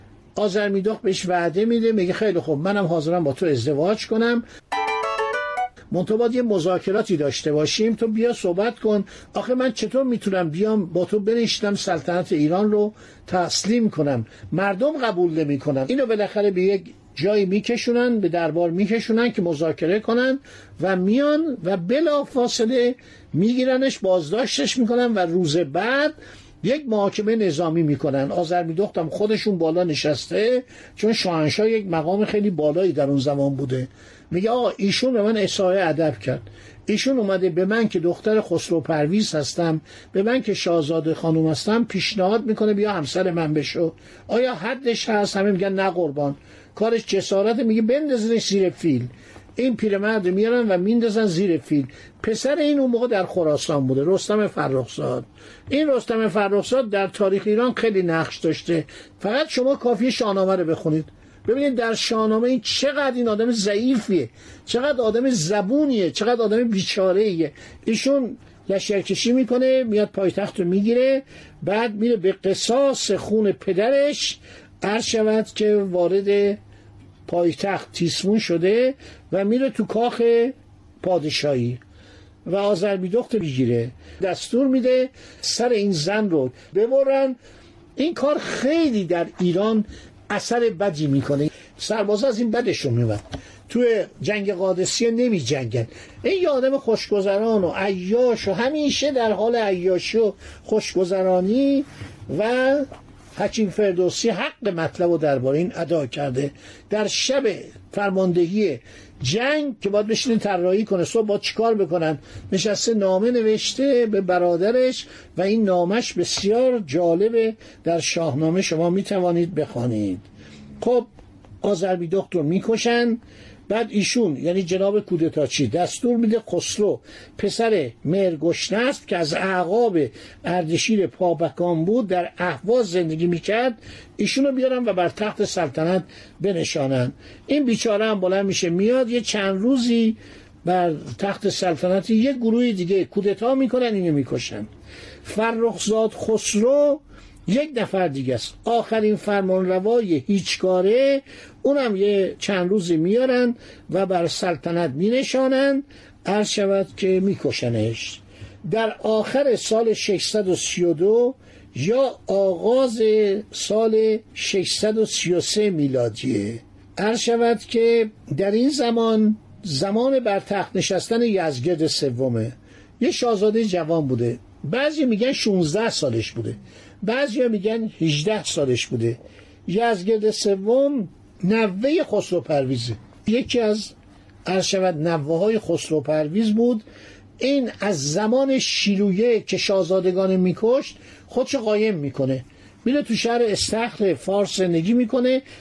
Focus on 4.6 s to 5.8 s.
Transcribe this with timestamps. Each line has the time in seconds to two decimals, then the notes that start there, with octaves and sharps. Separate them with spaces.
4.72 D4 A4 G5 B5
4.87 G5 B5
5.03 C#5 E5
5.18 A4 C#5
5.33 B4 D5
5.57 F#5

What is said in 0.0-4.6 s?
آزرمیداخ بهش وعده میده میگه خیلی خوب منم حاضرم با تو ازدواج کنم.